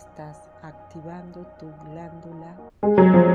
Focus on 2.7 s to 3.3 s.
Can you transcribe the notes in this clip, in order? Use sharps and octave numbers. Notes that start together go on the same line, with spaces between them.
G#3
F#3
F3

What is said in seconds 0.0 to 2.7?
estás activando tu glándula